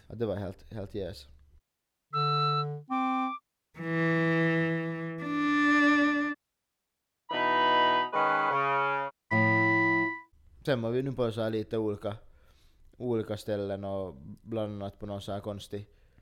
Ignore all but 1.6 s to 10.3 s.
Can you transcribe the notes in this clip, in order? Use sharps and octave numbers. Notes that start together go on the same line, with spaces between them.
D3 E6
C4 D6
E3
D4
B2 E3 D#4 B5
D#3 G#3 C#4 B4
C#3
A2 F3 B5